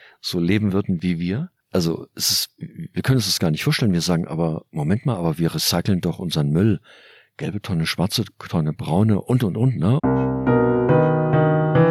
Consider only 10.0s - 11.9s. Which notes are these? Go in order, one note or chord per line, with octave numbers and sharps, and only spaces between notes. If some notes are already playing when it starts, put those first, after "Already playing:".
C2 A#4
B2 A#4
D#3 B4
D#3
E3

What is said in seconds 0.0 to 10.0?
so leben würden wie wir, also es ist, wir können uns das gar nicht vorstellen. Wir sagen aber, Moment mal, aber wir recyceln doch unseren Müll. Gelbe Tonne, schwarze Tonne, braune und und und, ne?